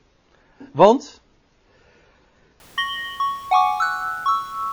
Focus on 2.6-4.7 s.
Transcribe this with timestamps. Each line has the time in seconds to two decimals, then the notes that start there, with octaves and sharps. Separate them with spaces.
2.78 C#6 A#6 F#7 G7
3.20 C#6
3.51 F#5 G#5 C#6 D6
3.80 E6 F#6
4.26 C#6 E6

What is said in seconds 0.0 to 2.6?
Want.